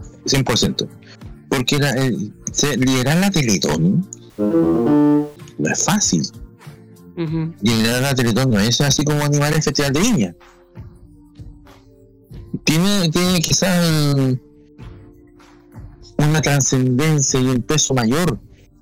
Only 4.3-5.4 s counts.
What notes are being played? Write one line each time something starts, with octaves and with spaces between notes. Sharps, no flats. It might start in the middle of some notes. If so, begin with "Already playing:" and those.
G#2
E3
E2
A#2
D3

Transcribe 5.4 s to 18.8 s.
no es fácil liderar la Teletón no es así como animar el Festival de Viña. Tiene, tiene quizás el- una trascendencia y un peso mayor